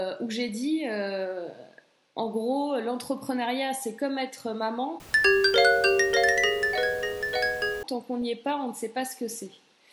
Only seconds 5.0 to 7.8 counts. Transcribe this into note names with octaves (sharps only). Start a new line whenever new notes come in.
A6
G4 G#6
G6
A#4 C#5 F5
F#6
G4 G6
A#6
A#4 C#5 F5 A#6
A6
A#6
B6
G#4 A#6
A6
B4 D#5 F#5
G#6
G#4 A#6
A6
B4 D#5 F#5
G#6
G#4 G#6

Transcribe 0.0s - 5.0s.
j'ai dit en gros, l'entrepreneuriat, c'est comme être maman.